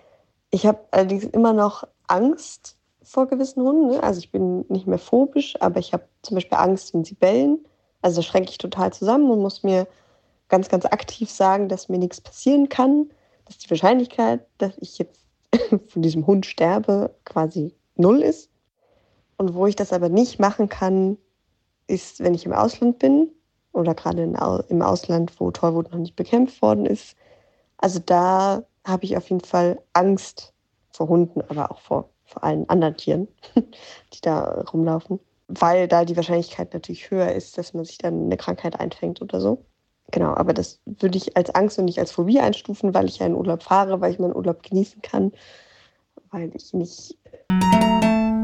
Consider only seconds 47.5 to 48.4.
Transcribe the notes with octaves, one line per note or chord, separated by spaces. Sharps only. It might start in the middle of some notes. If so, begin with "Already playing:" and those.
Already playing: F#3
A#5
A3
A#5
A3 A5